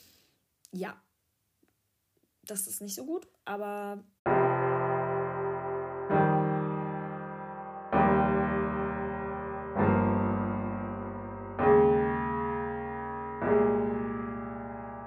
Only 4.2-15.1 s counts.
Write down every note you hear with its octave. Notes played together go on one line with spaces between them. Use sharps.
F1 F2 C3 F3
F2 D#3 G3
F1 D#2 D#3 G3
G1 G2 F3 A#3
D#2 C#3 G#3
C2 A#2 G#3